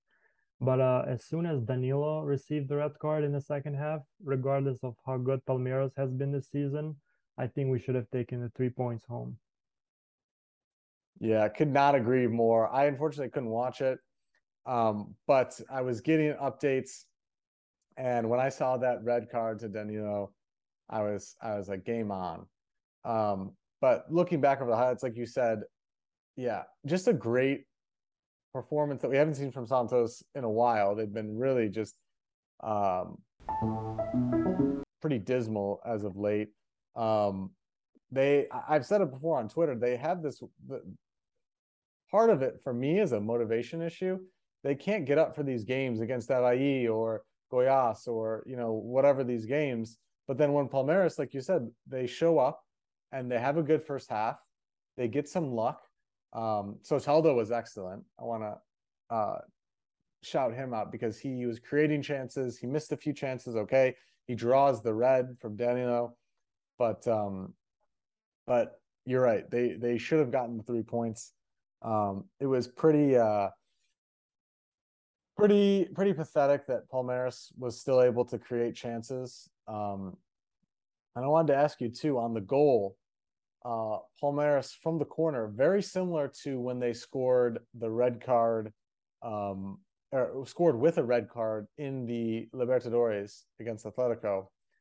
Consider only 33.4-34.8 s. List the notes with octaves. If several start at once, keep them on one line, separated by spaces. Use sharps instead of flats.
A5
A2
E5
B2
E4
F#3
C#3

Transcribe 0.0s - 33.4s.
But uh, as soon as Danilo received the red card in the second half, regardless of how good Palmeiras has been this season, I think we should have taken the three points home. Yeah, could not agree more. I unfortunately couldn't watch it. Um, but I was getting updates, and when I saw that red card to Danilo, I was I was like game on. Um, but looking back over the highlights, like you said, yeah, just a great performance that we haven't seen from Santos in a while. They've been really just um,